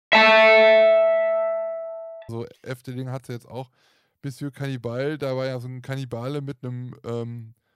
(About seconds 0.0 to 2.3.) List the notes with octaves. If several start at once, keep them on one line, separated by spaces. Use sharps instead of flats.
E5 A5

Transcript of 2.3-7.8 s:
So Efteling hat es jetzt auch bis für Kannibal, da war ja so ein Kannibale mit einem ähm,